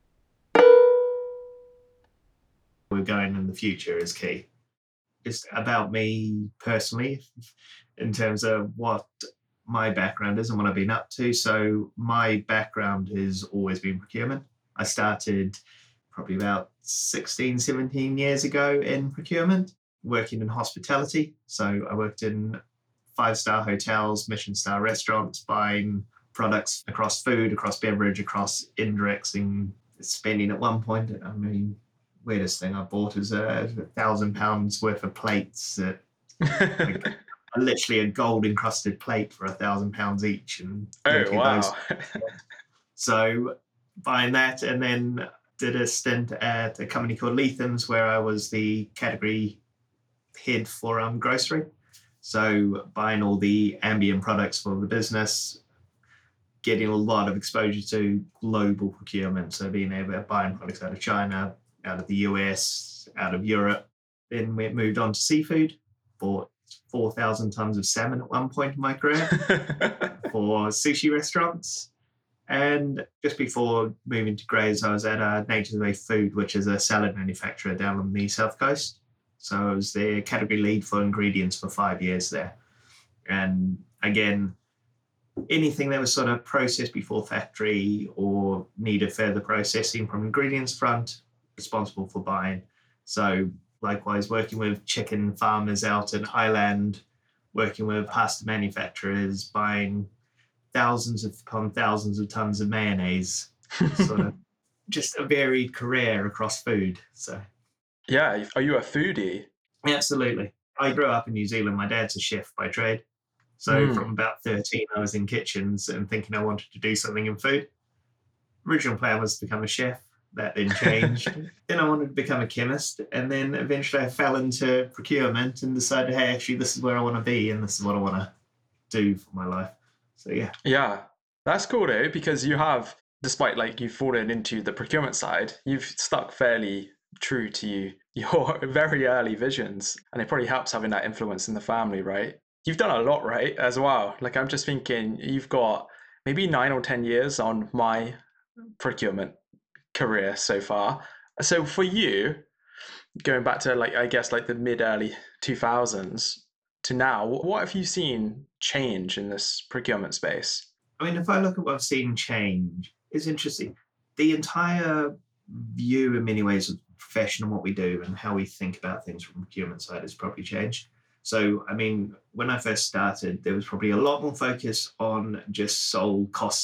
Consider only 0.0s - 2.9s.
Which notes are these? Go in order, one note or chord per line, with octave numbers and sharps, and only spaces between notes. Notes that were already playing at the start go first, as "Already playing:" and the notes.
A#4 B4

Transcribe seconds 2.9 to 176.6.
we're going in the future is key. Just about me personally, in terms of what my background is and what I've been up to. So, my background has always been procurement. I started probably about 16, 17 years ago in procurement, working in hospitality. So I worked in five star hotels, Michelin star restaurants, buying products across food, across beverage, across indirects, and spending at one point. I mean, weirdest thing I bought is a thousand pounds worth of plates. That, literally a gold encrusted plate for a thousand pounds each, and oh wow! so buying that, and then did a stint at a company called Leathams where I was the category head for um, grocery. So buying all the ambient products for the business, getting a lot of exposure to global procurement. So being able to buy products out of China, out of the US, out of Europe. Then we moved on to seafood, bought 4,000 tons of salmon at one point in my career for sushi restaurants And just before moving to Graze, I was at uh, Nature's Way Food, which is a salad manufacturer down on the south coast. So I was their category lead for ingredients for five years there. And again, anything that was sort of processed before factory or needed further processing from ingredients front, responsible for buying. So likewise, working with chicken farmers out in Highland, working with pasta manufacturers, buying thousands upon thousands of tons of mayonnaise. sort of just a varied career across food. So, yeah, are you a foodie? Absolutely. I grew up in New Zealand. My dad's a chef by trade. So, mm. from about 13, I was in kitchens and thinking I wanted to do something in food. Original plan was to become a chef. That then changed. then I wanted to become a chemist. And then eventually I fell into procurement and decided, hey, actually, this is where I want to be and this is what I want to do for my life. So yeah. Yeah. That's cool though, because you have, despite like you've fallen into the procurement side, you've stuck fairly true to you, your very early visions. And it probably helps having that influence in the family, right? You've done a lot, right? As well. Like I'm just thinking you've got maybe nine or 10 years on my procurement career so far. So for you, going back to like, I guess like the mid early 2000s, to now, what have you seen change in this procurement space? I mean, if I look at what I've seen change, it's interesting. The entire view, in many ways, of profession and what we do and how we think about things from procurement side has probably changed. So, I mean, when I first started, there was probably a lot more focus on just sole cost